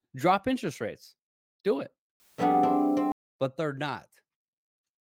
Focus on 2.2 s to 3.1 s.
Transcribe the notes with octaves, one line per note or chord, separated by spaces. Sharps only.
F2 G3 B3 D4 G#4 F#5
C4 D4 E4
C4